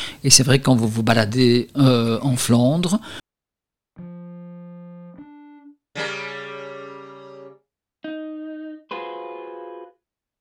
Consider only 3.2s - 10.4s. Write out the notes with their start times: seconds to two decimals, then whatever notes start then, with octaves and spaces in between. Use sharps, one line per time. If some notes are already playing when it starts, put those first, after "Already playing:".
3.99 F3
5.18 D4
5.95 C#3 G3 A#3
8.04 D#4
8.91 F4 F#4 G#4 B4 C5